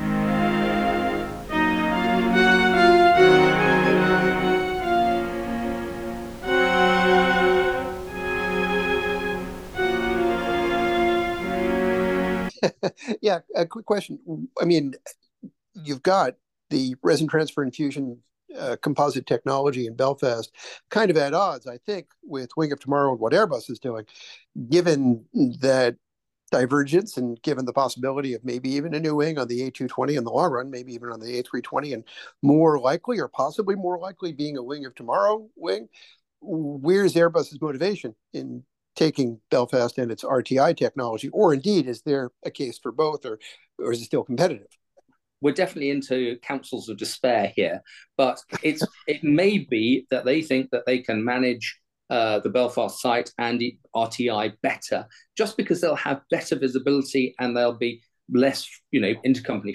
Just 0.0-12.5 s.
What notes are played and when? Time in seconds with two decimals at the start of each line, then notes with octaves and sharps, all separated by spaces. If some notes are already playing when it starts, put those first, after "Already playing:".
Already playing: D#3 G#3 C4
0.27 F4 F5
1.50 F#3 A#3 C#4 D#4 D#5
1.92 F4 F5
2.33 F#4 F#5
2.74 F4 F5
3.15 D#3 F#3 C4 F#4 F#5
3.57 G#4 G#5
3.98 F#4 F#5
4.40 F#4 F#5
4.80 F3 A#3 C#4 F4 F5
6.45 F#3 C4 F#4 F#5
8.10 F#3 C4 G#4 G#5
9.75 F3 A#3 C#4 F#4 F#5
10.16 F4 F5
11.40 F#3 A#3 C#4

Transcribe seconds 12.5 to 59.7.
yeah, a quick question. I mean, you've got the resin transfer infusion uh, composite technology in Belfast kind of at odds, I think, with Wing of Tomorrow and what Airbus is doing, given that divergence and given the possibility of maybe even a new wing on the A220 in the long run, maybe even on the A320, and more likely or possibly more likely being a Wing of Tomorrow wing. Where's Airbus's motivation in taking Belfast and its RTI technology, or indeed, is there a case for both, or or is it still competitive? we're definitely into councils of despair here, but it's it may be that they think that they can manage uh, the Belfast site and RTI better, just because they'll have better visibility and there'll be less, you know, intercompany